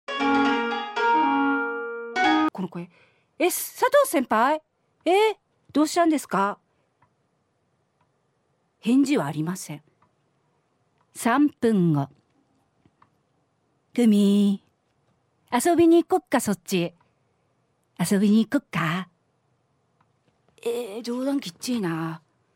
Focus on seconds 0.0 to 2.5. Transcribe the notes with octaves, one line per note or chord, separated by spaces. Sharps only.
C#5
A#3 C#4 A#4
G#4
A#3 A#4
G#4
A#3 A#4
D#4
C#4
F#4
D#4 G#4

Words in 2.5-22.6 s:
この声。え、佐藤先輩？えどうしたんですか？返事はありません。3分後。グミ遊びに行こっか、そっち。遊びに行こっか？えー、冗談きっちいな。